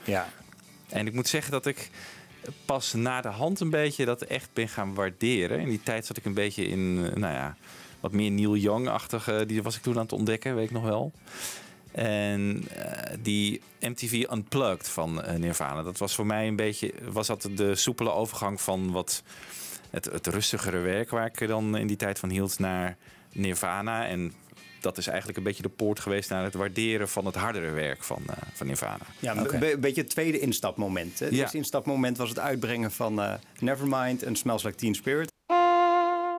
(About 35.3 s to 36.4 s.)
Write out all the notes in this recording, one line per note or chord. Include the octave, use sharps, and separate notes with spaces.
F4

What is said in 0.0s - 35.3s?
Ja. En ik moet zeggen dat ik pas na de hand een beetje dat echt ben gaan waarderen. In die tijd zat ik een beetje in, eh, nou ja, wat meer Neil Young-achtige. Die was ik toen aan het ontdekken, weet ik nog wel. En eh, die MTV Unplugged van eh, Nirvana, dat was voor mij een beetje, was dat de soepele overgang van wat het, het rustigere werk waar ik dan in die tijd van hield naar Nirvana. En dat is eigenlijk een beetje de poort geweest naar het waarderen van het hardere werk van, eh, van Nirvana. Ja, een be- beetje het tweede instapmoment. Het Ja. eerste instapmoment was het uitbrengen van Nevermind en Smells Like Teen Spirit.